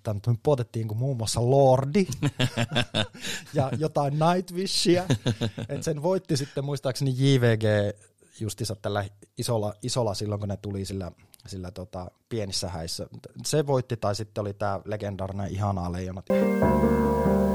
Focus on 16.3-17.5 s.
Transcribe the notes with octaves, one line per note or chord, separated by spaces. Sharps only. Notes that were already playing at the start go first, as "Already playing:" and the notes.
Already playing: G3 C5
A#3
D2
A#3
A#3
G3